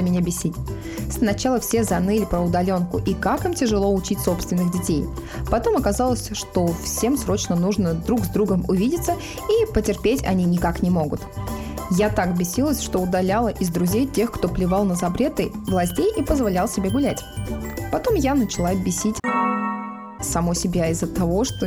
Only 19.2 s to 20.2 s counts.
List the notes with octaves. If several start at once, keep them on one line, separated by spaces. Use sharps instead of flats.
G#3 B3 A#5 C#6 E6